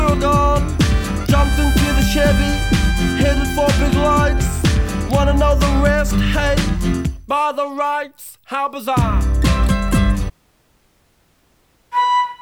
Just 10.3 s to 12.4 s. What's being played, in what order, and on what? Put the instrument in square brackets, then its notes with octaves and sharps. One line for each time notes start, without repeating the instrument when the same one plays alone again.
[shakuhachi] B5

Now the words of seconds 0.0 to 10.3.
were gone. Jumped into the Chevy, headed for big lights. Wanna know the rest? Hey, by the rights, how bizarre!